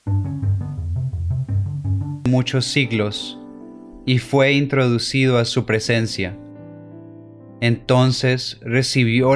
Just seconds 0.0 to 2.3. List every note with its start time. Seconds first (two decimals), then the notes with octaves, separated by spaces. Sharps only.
0.07 G2 D4
0.24 D3 C#4
0.42 G2 C4
0.61 D3 B3
0.77 F2
0.96 C3
1.13 F2
1.30 C3
1.49 G2 C4
1.66 D3
1.84 G2 C#4
2.01 D3 D4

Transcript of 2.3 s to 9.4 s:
muchos siglos y fue introducido a su presencia. Entonces recibió